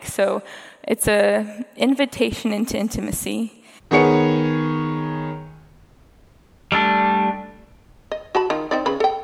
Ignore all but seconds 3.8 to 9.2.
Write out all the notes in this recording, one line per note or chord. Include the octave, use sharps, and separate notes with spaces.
D#3 B3 G#4 C#5 C#7
G3 A3 D4
D#5
F#4 A5 B5
D#3 F4
C4 D#4 D5
C#3 B4 B5
A4 G5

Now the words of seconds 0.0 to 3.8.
So it's a invitation into intimacy.